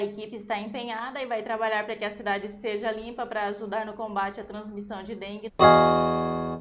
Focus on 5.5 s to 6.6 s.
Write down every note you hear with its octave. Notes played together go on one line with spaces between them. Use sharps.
E2 F#4 D#5 F5 G#5